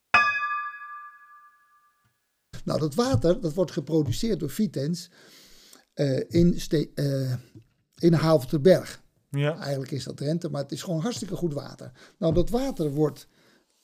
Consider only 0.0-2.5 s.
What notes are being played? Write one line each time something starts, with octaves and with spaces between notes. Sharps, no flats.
D6 G#6 D#7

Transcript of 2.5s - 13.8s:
Nou, dat water dat wordt geproduceerd door Vitens eh, in, Ste eh in Havelterberg. Ja. Eigenlijk is dat rente, maar het is gewoon hartstikke goed water. Nou, dat water wordt